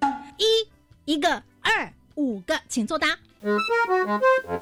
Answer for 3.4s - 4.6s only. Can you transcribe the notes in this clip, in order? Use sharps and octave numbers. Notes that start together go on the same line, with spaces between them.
G#3
E6
A#4
F#4
G#3
C5
F2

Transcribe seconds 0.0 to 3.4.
一一个，二五个，请作答。